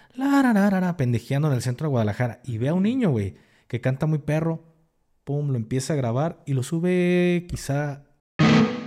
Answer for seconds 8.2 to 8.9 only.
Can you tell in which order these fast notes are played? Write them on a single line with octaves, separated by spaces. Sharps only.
D#3 A3 B3